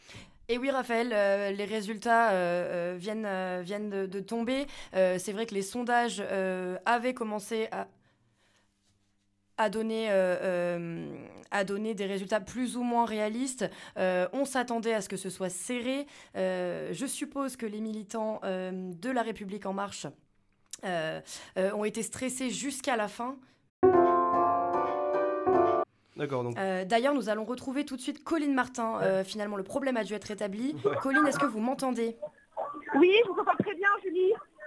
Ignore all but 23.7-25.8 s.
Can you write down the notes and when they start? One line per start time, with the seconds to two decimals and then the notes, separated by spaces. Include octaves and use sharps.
23.83 F#4
23.93 F3 A3 C4 F4
24.33 F3 A#3 C#4 F4
24.73 D4 F#4 B4 D5
25.13 D#4 G4 B4
25.46 F#4
25.53 F#3 A3 D4 F4